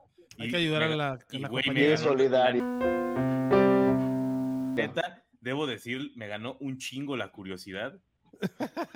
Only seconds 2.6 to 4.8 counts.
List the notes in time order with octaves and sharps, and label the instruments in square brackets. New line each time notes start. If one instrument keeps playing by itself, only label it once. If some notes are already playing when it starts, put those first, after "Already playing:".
Already playing: [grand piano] B3
F4 C5
C3
G3 C4 G4 D5
C3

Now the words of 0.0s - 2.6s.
Hay y que ayudar me- a la, y, la güey, compañía. me Es ganó- solidario.